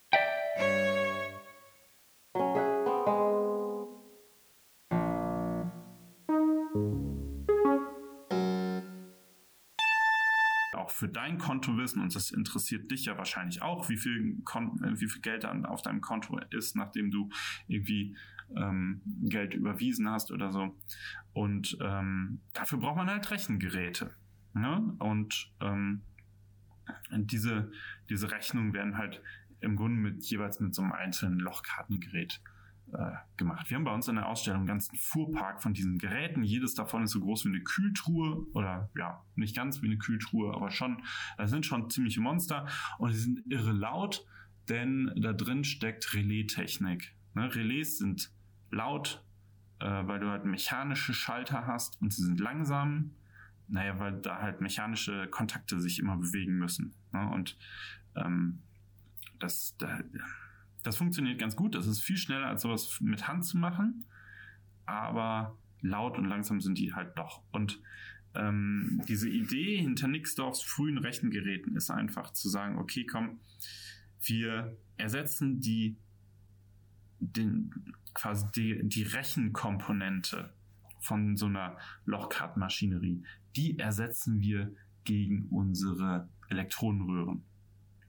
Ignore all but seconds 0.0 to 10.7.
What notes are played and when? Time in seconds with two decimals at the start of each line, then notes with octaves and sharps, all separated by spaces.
0.13 D5 E5 G5
0.56 G2 C#5
2.35 F#3 C#4
2.55 G#4 E5 F#5
2.86 B3 C4
3.06 G#3
4.91 A#1
6.29 D#4
6.75 G#2
6.93 C#2
7.49 G#4
7.65 C#4
8.31 F#2
9.79 A5